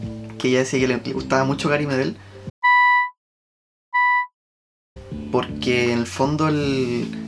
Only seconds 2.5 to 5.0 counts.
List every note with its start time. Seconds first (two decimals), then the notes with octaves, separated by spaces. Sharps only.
2.64 B5
3.94 B5